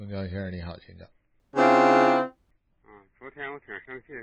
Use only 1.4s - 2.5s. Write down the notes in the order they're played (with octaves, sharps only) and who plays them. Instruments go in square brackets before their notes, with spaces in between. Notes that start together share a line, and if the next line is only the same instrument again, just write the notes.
[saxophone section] C#3 C4 D4 E4 F4